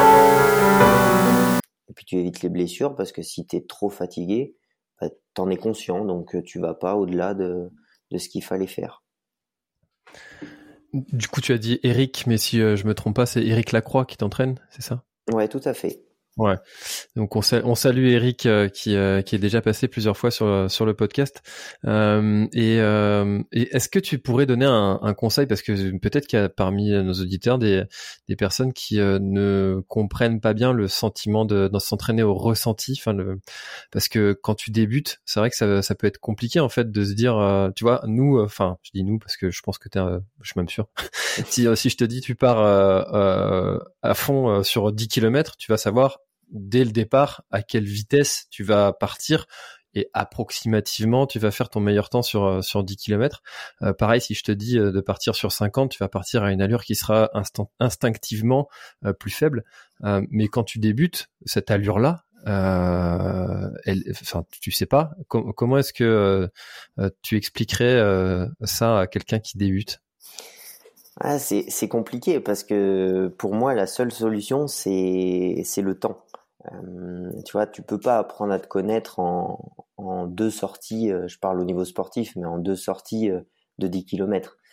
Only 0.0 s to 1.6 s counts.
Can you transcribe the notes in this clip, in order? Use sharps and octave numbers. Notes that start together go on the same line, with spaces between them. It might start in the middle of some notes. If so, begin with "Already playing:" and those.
Already playing: C#3 G3 C#4 G4 A4 B4 C#5
C#3
C#3
G3
B2 B4 D5
F#3
B3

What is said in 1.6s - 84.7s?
Et puis tu évites les blessures parce que si tu es trop fatigué, bah, tu en es conscient donc euh, tu vas pas au-delà de, de ce qu'il fallait faire. Du coup, tu as dit Eric, mais si je me trompe pas, c'est Eric Lacroix qui t'entraîne, c'est ça? Ouais, tout à fait. Ouais. Donc on, on salue Eric euh, qui, euh, qui est déjà passé plusieurs fois sur sur le podcast. Euh, et, et est-ce que tu pourrais donner un, un conseil parce que peut-être qu'il y a parmi nos auditeurs des des personnes qui ne comprennent pas bien le sentiment de, de s'entraîner au ressenti. Enfin le parce que quand tu débutes, c'est vrai que ça, ça peut être compliqué en fait de se dire, tu vois, nous, enfin je dis nous parce que je pense que t'es, je suis même sûr. si si je te dis tu pars à fond sur 10 km, tu vas savoir dès le départ à quelle vitesse tu vas partir et approximativement tu vas faire ton meilleur temps sur euh, sur 10 km. Euh, pareil si je te dis euh, de partir sur 50, tu vas partir à une allure qui sera instinctivement plus faible. mais quand tu débutes cette allure là, elle, enfin tu sais pas comment est-ce que tu expliquerais ça à quelqu'un qui débute? Ah, c'est compliqué parce que pour moi la seule solution c'est c'est le temps. Euh, tu vois, tu peux pas apprendre à te connaître en, deux sorties, euh, je parle au niveau sportif, mais en deux sorties euh, de 10 km.